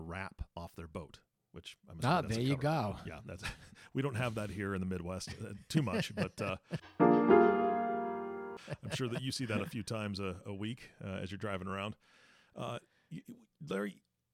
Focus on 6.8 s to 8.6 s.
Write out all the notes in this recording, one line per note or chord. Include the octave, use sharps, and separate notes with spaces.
F3 A#3 D4 G#4
G3 A#3 F4 G#4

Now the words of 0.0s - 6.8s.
wrap off their boat. Which I'm ah, there you go. Yeah, that's we don't have that here in the Midwest uh, too much, but uh,